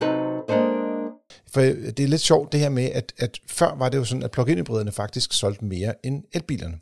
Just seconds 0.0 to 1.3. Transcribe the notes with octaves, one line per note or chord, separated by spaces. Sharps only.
C3 F#3 D#4 A4 B4 C5
G#3 A#3 D4 A4 C5 D#5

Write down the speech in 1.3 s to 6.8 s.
For øh, det er lidt sjovt det her med, at, at før var det jo sådan, at plug-in hybriderne faktisk solgte mere end elbilerne.